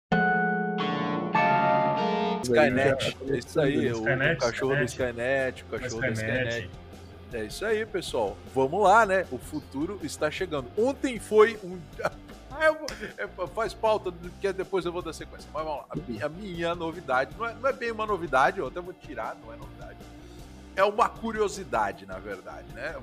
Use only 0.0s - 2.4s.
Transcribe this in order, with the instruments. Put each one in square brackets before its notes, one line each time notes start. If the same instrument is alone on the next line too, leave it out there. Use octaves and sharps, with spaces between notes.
[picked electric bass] F3 G#3 A3 [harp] F#5
[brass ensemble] C#2 A#2 E3 [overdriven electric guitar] D3 [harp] C#6
[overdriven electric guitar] D2 C#3 [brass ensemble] F#3 D#5 F5 [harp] A5 D6 C#7
[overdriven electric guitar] F#2 A#4 [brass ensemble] G#3 A3 F5